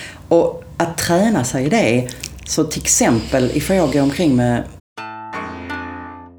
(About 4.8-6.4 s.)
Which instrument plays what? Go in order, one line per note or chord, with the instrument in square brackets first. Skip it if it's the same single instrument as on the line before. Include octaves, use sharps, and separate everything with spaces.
[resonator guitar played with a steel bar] A2 A5
[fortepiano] A#1 G#3 C#6 [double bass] F2
[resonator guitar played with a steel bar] D4 G#5